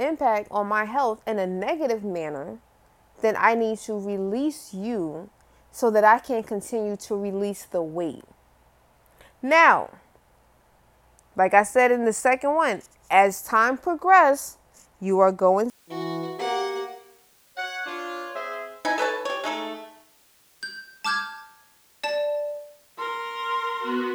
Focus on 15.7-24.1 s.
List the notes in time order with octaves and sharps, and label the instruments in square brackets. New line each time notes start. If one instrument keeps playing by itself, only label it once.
[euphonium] E3 [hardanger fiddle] F#4
[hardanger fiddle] A#3 F#5 [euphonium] G4
[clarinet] C#5 [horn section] F#5
[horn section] D4 F4
[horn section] C4 G#4 C5 [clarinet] E5
[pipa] D#4 E4 G#5
A4 B4 C#5 A5
G4 C#5
G#3 A3 D#4 A4
[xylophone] G6
A5 D6 F6 G6 G#6
D5 A5 E7
[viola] A#4 [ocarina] C6
[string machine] B3 F#4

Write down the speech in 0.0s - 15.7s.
impact on my health in a negative manner, then I need to release you so that I can continue to release the weight. Now, like I said in the second one, as time progresses, you are going